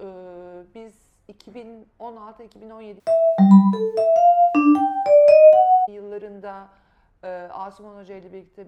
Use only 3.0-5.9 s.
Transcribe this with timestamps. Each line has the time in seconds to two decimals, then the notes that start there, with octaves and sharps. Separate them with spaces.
3.07 E5
3.38 G3
3.51 B5
3.73 A4
3.97 E5
4.16 F5
4.55 D4
4.75 G5
5.06 D5
5.28 D#5
5.53 F#5